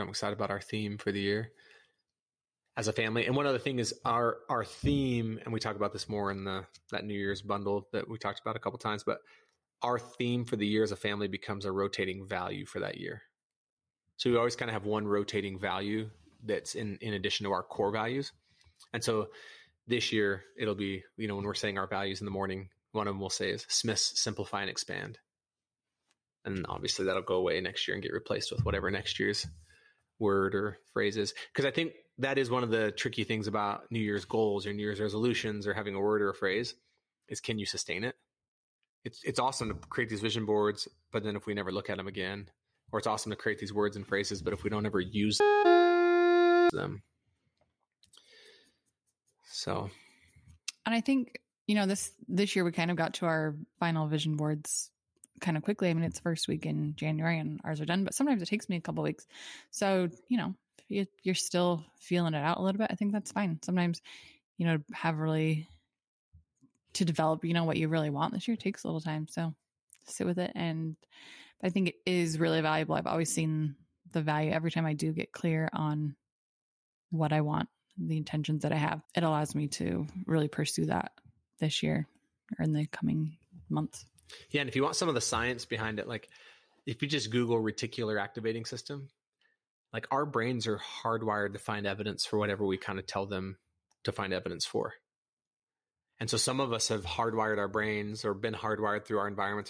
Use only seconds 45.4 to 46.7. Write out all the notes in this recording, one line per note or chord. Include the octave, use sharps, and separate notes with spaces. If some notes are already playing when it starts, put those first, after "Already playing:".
Already playing: G#4
F4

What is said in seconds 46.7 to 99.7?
them. So And I think, you know, this this year we kind of got to our final vision boards kind of quickly. I mean, it's first week in January and ours are done, but sometimes it takes me a couple weeks. So, you know, you're still feeling it out a little bit, I think that's fine. Sometimes, you know, have really to develop, you know, what you really want this year takes a little time. So sit with it. And I think it is really valuable. I've always seen the value every time I do get clear on what I want, the intentions that I have. It allows me to really pursue that this year or in the coming months. Yeah. And if you want some of the science behind it, like if you just Google reticular activating system, like our brains are hardwired to find evidence for whatever we kind of tell them to find evidence for. And so some of us have hardwired our brains or been hardwired through our environments,